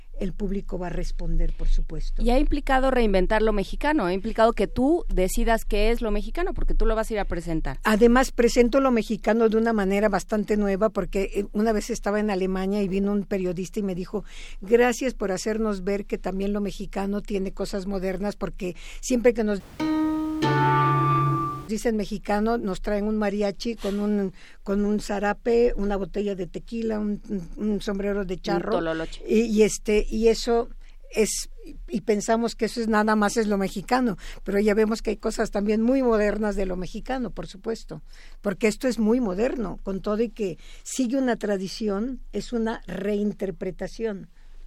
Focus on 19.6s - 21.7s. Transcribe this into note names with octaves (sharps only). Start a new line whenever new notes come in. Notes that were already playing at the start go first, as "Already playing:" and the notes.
D#4
C#3 D4 E4 F#4 A4 D6